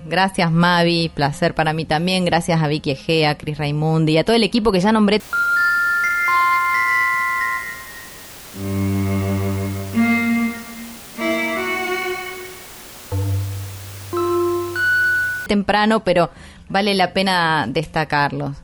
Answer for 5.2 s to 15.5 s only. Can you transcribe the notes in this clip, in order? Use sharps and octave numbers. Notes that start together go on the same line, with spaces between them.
F6
A6
C7
C6
C7
B6
A#6
G2
A#3
A#3 E4
F#4
G2
F4 E6
F#6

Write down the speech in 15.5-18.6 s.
temprano, pero vale la pena destacarlos.